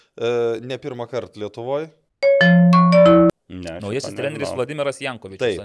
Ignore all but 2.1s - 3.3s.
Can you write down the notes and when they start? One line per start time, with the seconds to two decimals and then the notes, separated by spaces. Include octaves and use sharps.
2.23 C#5
2.41 F3
2.73 C#6
2.92 D5
3.06 E4